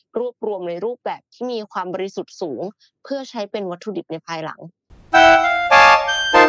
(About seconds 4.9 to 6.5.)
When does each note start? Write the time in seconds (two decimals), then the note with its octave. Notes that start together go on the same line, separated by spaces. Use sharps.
5.14 E4 F#5 G5 E6 G6
5.43 F5
5.71 C#5 D#5 F5 G#5 A5 D6
6.08 G6
6.34 D#4 F4 A#4 C5 F5 A5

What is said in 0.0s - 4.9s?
รวบรวมในรูปแบบที่มีความบริสุทธิ์สูงเพื่อใช้เป็นวัตถุดิบในภายหลัง